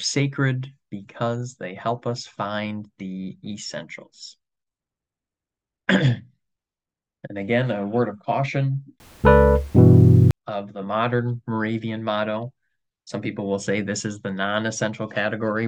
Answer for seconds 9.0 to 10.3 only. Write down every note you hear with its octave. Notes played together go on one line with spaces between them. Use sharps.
C#2 A4 B4 D5
G2 B2 E3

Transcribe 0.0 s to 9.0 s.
sacred because they help us find the essentials. and again, a word of caution